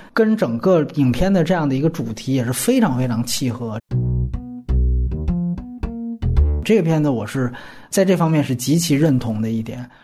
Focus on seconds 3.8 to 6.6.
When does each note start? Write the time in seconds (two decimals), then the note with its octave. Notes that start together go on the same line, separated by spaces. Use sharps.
3.91 B1
4.33 B3
4.69 B1
5.11 D#2
5.28 F3
5.58 B3
5.83 A#3
6.22 E1
6.37 D2